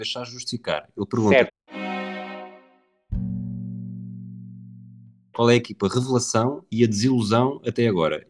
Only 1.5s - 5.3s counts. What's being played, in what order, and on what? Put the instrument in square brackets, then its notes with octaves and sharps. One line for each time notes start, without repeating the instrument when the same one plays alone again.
[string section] G3 C4 D#4 F#4
[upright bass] A#2 F#3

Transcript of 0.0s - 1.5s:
deixar justificar. Ele pergunta certo.